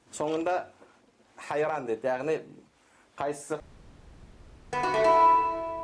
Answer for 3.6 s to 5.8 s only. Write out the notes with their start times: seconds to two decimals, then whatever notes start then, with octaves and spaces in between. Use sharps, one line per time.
4.73 B3
4.83 F#4
4.94 A3
5.04 E4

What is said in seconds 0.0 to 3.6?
соңында хайран деді яғни қайсысы